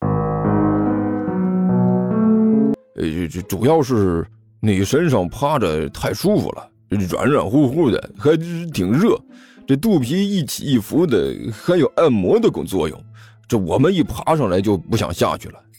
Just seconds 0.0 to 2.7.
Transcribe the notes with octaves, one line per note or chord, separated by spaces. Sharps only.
G#1
G#2
B3
F#3
B2
A3
C#3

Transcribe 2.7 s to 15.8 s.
呃，这主要是你身上趴着太舒服了，软软乎乎的，还挺热，这肚皮一起一伏的，还有按摩的功作用。这我们一爬上来就不想下去了。